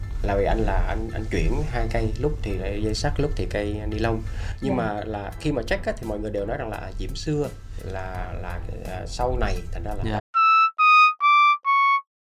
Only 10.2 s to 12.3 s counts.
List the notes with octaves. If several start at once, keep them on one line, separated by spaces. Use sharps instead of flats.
E6
D#6
D6
C#6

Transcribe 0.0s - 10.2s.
là vì anh là anh anh chuyển hai cây lúc thì dây sắt lúc thì cây ni lông nhưng yeah. Dạ. mà là khi mà check á, thì mọi người đều nói rằng là diễm xưa là là uh, sau này thành ra là yeah. Dạ.